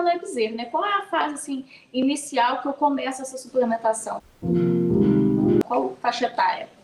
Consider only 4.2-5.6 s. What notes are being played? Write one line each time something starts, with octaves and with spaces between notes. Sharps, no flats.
C3 F3 A#3
C#2 C3 D#3 G3
A#2 G#3 D#4 G4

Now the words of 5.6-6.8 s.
Qual faixa etária?